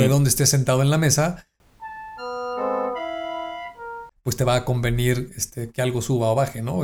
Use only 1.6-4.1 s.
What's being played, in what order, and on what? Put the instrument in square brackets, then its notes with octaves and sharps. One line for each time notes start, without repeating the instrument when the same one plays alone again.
[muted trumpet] A5
[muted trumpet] B3 [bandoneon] F6
[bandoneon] G#3 C4 A4
[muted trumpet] E4 [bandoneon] F5 B5
[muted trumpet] A#4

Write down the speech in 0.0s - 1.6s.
de dónde estés sentado en la mesa,